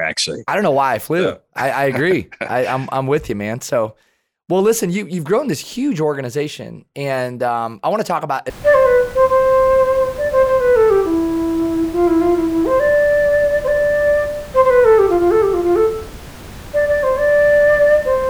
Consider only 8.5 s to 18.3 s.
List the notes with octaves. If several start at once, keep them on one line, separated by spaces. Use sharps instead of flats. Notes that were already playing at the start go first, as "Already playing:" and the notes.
D5
C5
B4
C5
C5
D5
C5
C5
B4
A4
G4
E4
F4
E4
F4
E4
E4
C5
D5
C5
D5
C5
C5
B4
A4
G4
F4
F4
A4
G4
F4
F4
A4
D5
D5
C5
D5
C5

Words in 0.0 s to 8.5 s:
Actually, I don't know why I flew. Yeah. I, I, agree. I, I'm I'm with you, man. So, well, listen, you you've grown this huge organization, and um, I want to talk about